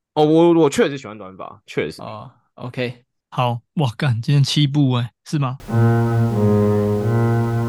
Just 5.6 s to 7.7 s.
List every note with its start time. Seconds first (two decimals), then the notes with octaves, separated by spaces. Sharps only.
5.70 A#2
6.32 G#2
6.99 A#2